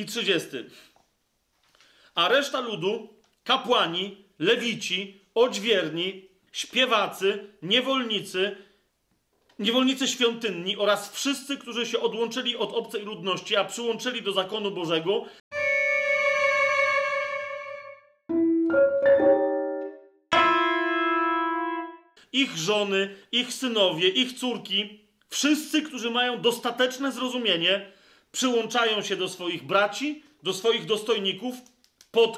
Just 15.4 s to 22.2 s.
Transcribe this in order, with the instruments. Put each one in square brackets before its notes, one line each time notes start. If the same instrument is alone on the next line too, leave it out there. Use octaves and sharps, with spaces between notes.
[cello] C#5 D5
[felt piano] E4
C#5 F6
C#5 A6
D#4 G4 C#5
[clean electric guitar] E4 F4